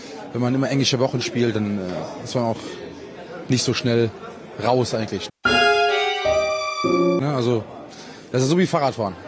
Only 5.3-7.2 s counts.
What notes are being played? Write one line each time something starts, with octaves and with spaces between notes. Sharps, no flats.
G#4 F5 G#5 F6
G4 F#5
D#5 D6
F3 C#4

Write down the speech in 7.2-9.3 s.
Ne? Also das ist so wie Fahrradfahren.